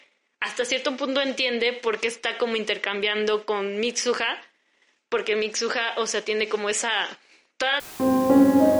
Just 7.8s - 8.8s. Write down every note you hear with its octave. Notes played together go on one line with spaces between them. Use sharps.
C4
C#4
D#4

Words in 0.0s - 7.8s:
hasta cierto punto entiende por qué está como intercambiando con Mitsuha, porque Mitsuha, o sea, tiene como esa... Todas